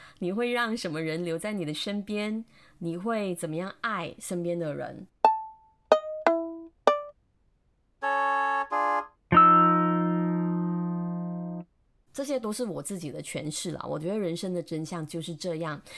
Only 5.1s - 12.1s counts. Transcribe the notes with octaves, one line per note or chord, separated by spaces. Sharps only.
A5
D#5
E4
D5
C#4 A4 C#5
D4 F4 G#4
F3 D#4 E6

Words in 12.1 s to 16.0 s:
这些都是我自己的诠释啦。我觉得人生的真相就是这样。